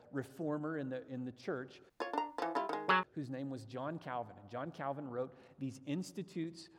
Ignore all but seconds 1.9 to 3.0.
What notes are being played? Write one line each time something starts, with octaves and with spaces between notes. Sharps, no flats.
F4 C#5
D4 A#5
E3 F3
G3 E4 F4
D#3 G#3
F#3 G#4 C#5